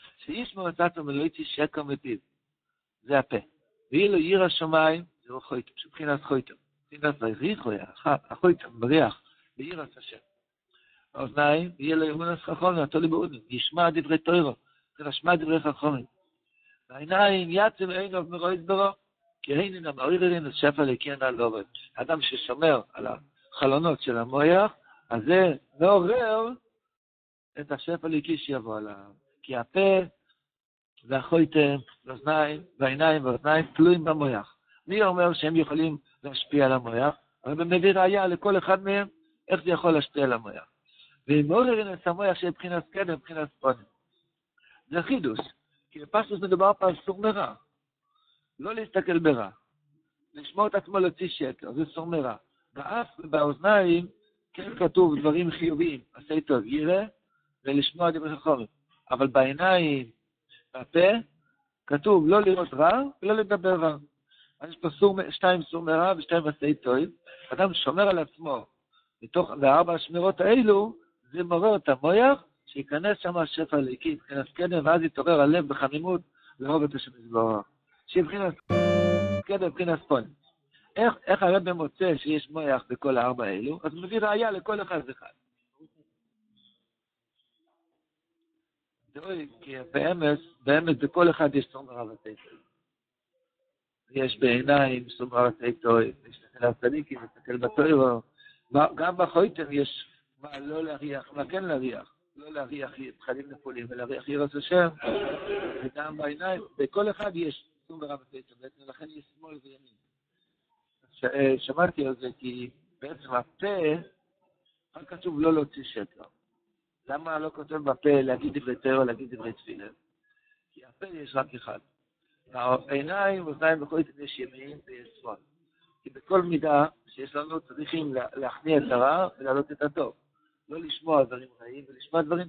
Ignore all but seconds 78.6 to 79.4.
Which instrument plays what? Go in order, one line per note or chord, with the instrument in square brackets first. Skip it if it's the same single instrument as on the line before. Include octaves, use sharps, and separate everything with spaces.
[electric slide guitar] G2 G#3 [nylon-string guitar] F3 [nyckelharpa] D5